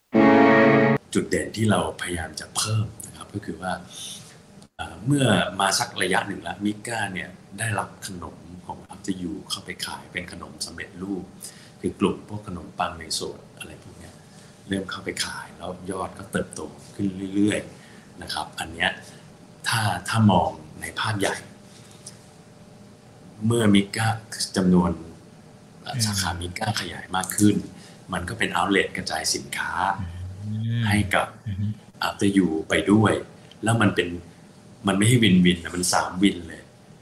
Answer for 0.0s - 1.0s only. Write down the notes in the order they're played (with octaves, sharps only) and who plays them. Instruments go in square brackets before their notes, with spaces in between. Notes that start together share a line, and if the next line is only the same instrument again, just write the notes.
[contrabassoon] A2 [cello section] C#3 A#3 C#4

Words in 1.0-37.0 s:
จุดเด่นที่เราพยายามจะเพิ่มนะครับก็คือว่าเมื่อมาสักระยะหนึ่งแล้วมิก้าเนี่ยได้รับขนมของอัพจะอยู่เข้าไปขายเป็นขนมสำเร็จรูปคือกลุ่มพวกขนมปังในโซนอะไรพวกนี้เริ่มเข้าไปขายแล้วยอดก็เติบโตขึ้นเรื่อยๆนะครับ อันเนี้ยถ้าถ้ามองในภาพใหญ่เมื่อมิก้าจำนวนเอ่ออืมสาขามิก้าขยายมากขึ้น มันก็เป็นเอาเล t กระจายสินค้า ให้กับอืม After You ไปด้วย แล้วมันเป็น มันไม่ให้ win-win นะมันสาม win เลย